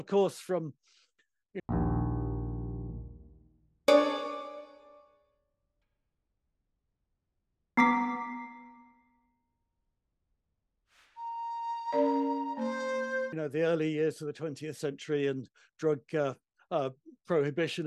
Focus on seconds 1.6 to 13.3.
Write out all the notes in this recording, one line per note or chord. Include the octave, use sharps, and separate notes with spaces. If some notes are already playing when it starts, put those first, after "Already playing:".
A#1 D#2
D4 G#4 C#5 D5
B3 A#5 D6 B6 C7
A#5
C#4 A#4 D5
A#3 C5